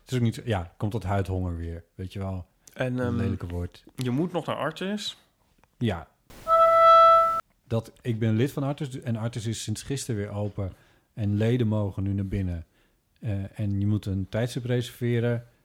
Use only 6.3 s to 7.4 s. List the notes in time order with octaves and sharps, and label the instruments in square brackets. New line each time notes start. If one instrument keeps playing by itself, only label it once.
[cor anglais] E5